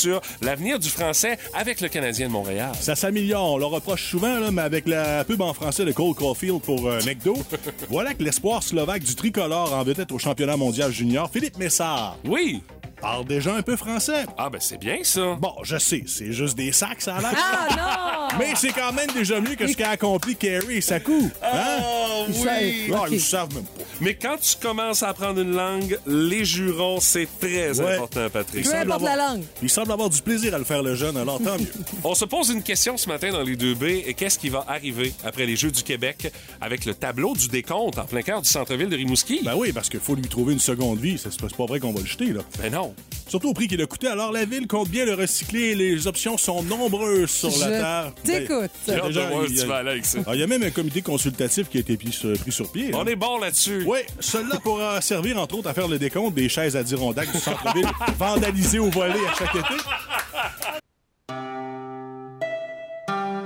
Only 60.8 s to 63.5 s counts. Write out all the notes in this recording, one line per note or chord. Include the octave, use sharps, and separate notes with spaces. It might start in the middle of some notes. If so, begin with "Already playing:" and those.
C3
E5
G3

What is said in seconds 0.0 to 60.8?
sur l'avenir du français avec le Canadien de Montréal. Ça s'améliore. On le reproche souvent, là, mais avec la pub en français de Cole Caulfield pour euh, McDo, voilà que l'espoir slovaque du tricolore en vedette au championnat mondial junior, Philippe Messard, Oui! Parle déjà un peu français. Ah, ben c'est bien ça. Bon, je sais, c'est juste des sacs, ça a l'air. Ah non! Mais c'est quand même déjà mieux que ce qu'a accompli Kerry et Sakou. Hein? Oh, Il savait. Ah, ils savent même pas. Mais quand tu commences à apprendre une langue, les jurons, c'est très Ouais. important, Patrick. Peu semble importe avoir- la langue. Il semble avoir du plaisir à le faire, le jeune, alors tant mieux. On se pose une question ce matin dans les 2B. Et qu'est-ce qui va arriver après les Jeux du Québec avec le tableau du décompte en plein cœur du centre-ville de Rimouski? Ben oui, parce qu'il faut lui trouver une seconde vie. C'est c'est pas vrai qu'on va le jeter, là. Ben non. Surtout au prix qu'il a coûté. Alors, la ville compte bien le recycler. Les options sont nombreuses sur la Je table. t'écoute. De déjà, il y a- tu vas aller avec ça. Ah, Il y a même un comité consultatif qui a été pris sur, pris sur pied. là. On est bon là-dessus. Oui, celui-là pourra servir, entre autres, à faire le décompte des chaises Adirondack du centre-ville vandalisées au volet à chaque été.